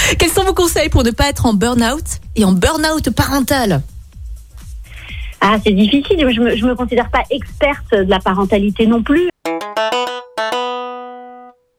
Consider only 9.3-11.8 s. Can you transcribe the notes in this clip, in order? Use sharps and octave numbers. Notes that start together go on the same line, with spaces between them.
E3
G#3
A3
B3
B3
A3
B3